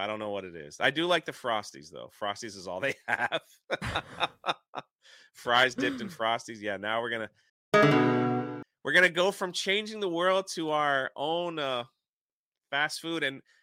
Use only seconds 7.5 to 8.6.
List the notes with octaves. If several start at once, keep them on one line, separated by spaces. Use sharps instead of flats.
G#3
D3
B2